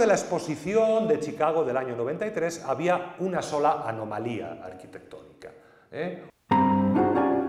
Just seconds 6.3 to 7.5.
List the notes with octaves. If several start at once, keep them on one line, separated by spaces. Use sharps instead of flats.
G2 C4 A#5 B5
D4 D#4 F4 F#4 G#4 C5
C#4 F4 G4 D5 G#5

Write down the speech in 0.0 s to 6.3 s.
de la exposición de Chicago del año 93 había una sola anomalía arquitectónica, ¿eh?